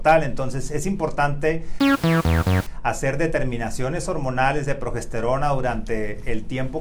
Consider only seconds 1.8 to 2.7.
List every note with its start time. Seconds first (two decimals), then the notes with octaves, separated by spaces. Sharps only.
1.81 C#4
2.04 E3
2.25 E2
2.47 F#2